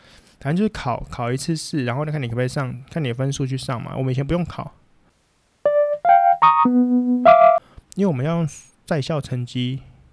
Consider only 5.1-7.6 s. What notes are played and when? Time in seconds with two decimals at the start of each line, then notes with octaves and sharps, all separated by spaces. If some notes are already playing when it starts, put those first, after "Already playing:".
5.66 D5
6.05 F5 G5
6.42 A#5 C#6 D#6
6.65 B3
7.26 E5 F5 D6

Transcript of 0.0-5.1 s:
反正就是考考一次试，然后再看你可不可以上，看你的分数去上嘛。我们以前不用考，